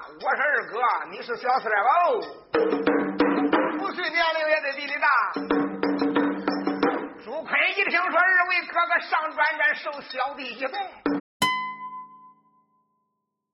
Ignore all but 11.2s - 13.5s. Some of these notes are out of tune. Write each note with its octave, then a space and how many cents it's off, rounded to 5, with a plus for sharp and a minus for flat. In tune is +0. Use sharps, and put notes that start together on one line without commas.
B5 +45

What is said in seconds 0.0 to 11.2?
我是二哥，你是小三吧。”岁年龄也得比你大。朱坤一听说二位哥哥上转转受小弟一动，